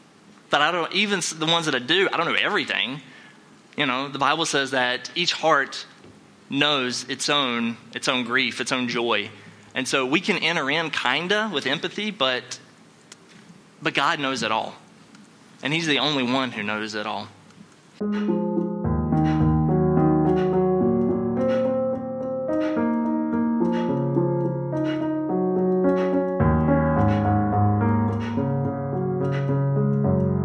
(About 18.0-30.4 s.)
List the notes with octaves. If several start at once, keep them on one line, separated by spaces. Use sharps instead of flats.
G#3
F3
F3
D#2
D#3
D#2
F#3
D#3
F#3
F#3
A#2
A#2
C4
C4
C4
C4
D#4
A#3
D#4
A#3
F3
C#3
F3
F3
D#4
D#4
F#3
F#3
C#4
C#4
D#2
C#4
G#2
G#2
G#2
A#3
A#3
C#3
C#3
F#3
C#3
C#3
G#3
F#2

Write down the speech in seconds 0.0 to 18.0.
but I don't, even the ones that I do, I don't know everything. You know, the Bible says that each heart knows its own, its own grief, its own joy. And so we can enter in kinda with empathy, but, but God knows it all. And He's the only one who knows it all.